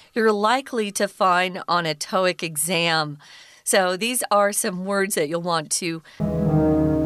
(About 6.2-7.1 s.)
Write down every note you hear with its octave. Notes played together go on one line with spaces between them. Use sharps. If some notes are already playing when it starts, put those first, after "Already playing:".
Already playing: D#2 C#3 E3 G#3
D#3 F#3